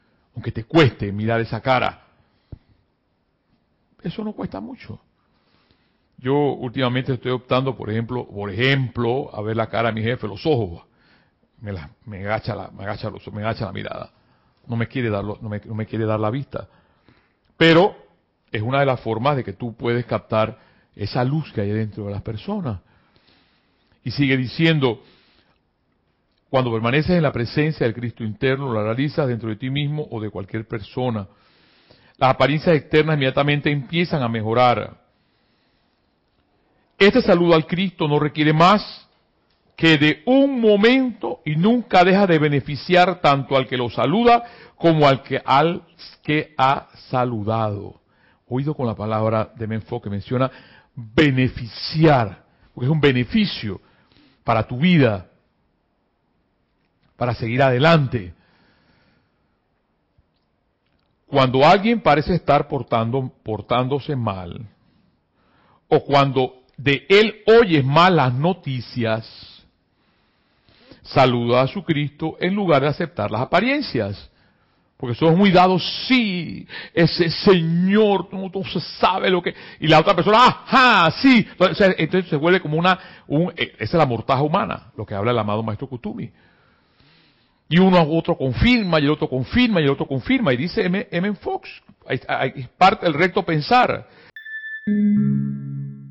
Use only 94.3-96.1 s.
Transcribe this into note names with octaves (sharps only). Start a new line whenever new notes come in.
A6
G#3
C#3